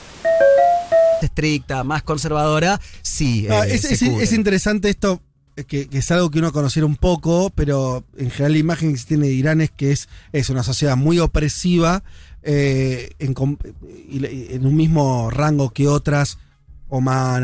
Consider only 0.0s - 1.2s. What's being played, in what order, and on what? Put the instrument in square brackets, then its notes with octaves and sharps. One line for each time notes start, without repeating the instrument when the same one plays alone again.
[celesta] E5
C#5
F5
E5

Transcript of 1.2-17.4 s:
estricta, más conservadora, sí. Ah, eh, es, se es- cubre. es interesante esto, que, que es algo que uno conociera un poco, pero en general la imagen que se tiene de Irán es que es, es una sociedad muy opresiva eh, en, un mismo rango que otras, Oman,